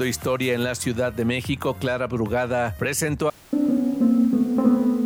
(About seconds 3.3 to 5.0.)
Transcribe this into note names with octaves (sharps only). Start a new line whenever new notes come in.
C4 D4
B3 C#4
A#3 C4
A3 B3
C4
A3 B3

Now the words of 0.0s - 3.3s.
Historia en la Ciudad de México, Clara Brugada, presentó